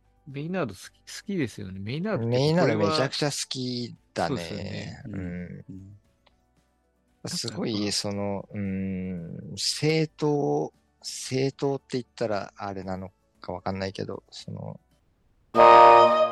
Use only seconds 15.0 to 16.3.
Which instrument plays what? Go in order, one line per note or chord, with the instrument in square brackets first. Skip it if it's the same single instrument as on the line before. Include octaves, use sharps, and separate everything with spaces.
[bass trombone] A#2 [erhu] D#5